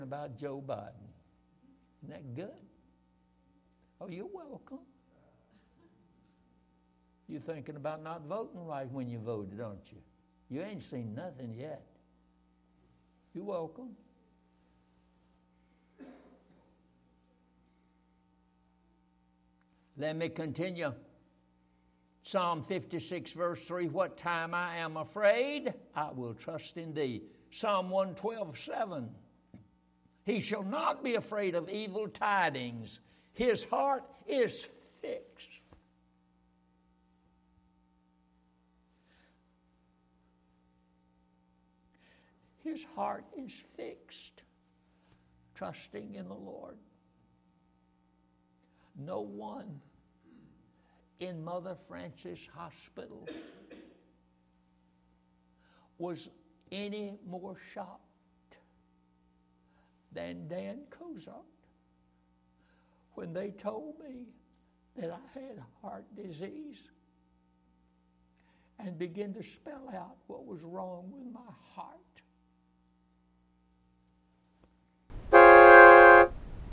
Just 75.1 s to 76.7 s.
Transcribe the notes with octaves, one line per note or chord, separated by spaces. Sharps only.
F4 G#4 C5 C#5 G5